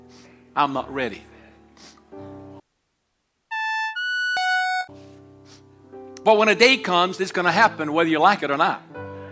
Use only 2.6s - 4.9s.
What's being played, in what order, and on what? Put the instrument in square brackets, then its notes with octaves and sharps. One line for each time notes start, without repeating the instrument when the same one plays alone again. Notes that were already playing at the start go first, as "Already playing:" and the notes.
[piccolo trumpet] A5
F#6
[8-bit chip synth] F#5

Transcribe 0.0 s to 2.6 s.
I'm not ready.